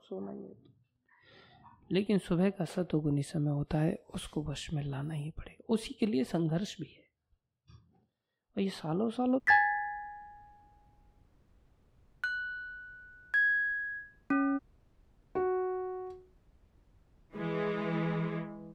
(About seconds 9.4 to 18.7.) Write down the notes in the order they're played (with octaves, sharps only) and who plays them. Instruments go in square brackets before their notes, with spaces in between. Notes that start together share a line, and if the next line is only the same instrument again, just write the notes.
[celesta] G#5 G#6 A6 B6
[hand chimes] F#6
G#6
C#4
[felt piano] F#4
[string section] E3 G#3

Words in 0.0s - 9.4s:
सोना ही है तो। लेकिन सुबह का सतोगुनी समय होता है, उसको वश में लाना ही पड़ेगा। उसी के लिए संघर्ष भी है। और ये सालों सालों